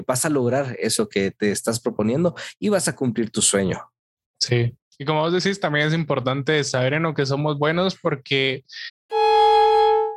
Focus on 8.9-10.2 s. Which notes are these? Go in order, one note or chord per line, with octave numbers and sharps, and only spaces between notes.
A4 G#5